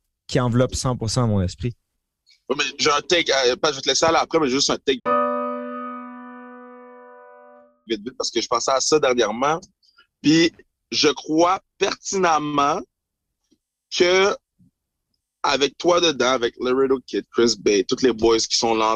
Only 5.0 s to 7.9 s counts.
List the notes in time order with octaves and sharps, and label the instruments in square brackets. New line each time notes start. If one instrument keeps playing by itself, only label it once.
[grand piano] B3 D5 D#6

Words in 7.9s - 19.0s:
vite vite parce que je pensais à ça dernièrement. Puis je crois pertinemment que avec toi dedans, avec Laredo Kid, Chris Bay, tous les boys qui sont là en